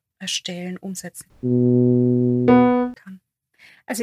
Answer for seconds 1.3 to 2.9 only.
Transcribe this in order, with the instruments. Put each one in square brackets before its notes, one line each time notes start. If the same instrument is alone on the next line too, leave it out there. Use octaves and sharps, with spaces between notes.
[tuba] B2
[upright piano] B3